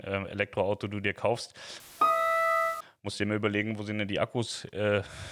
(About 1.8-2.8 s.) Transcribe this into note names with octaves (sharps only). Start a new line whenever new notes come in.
E5 D#6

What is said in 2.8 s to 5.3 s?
musst dir immer überlegen, wo sind denn die Akkus äh,